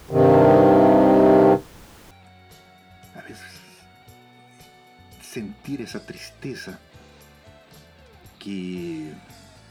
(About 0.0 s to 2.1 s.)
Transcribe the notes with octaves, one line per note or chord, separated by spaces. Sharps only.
G2 C3 D#3